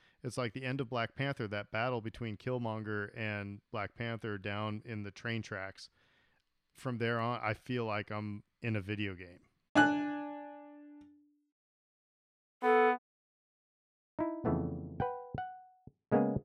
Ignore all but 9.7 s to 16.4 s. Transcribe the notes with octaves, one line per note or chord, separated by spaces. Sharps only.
D4 G#5 F#6
B3 A4
D#4 E4
F2 C#3 E3 A3 B3
B4 F#5 G5
F#5
C#3 G#3 A#3 B3 C#4 G#4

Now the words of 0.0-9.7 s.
It's like the end of Black Panther. That battle between Killmonger and Black Panther down in the train tracks. From there on, I feel like I'm in a video game.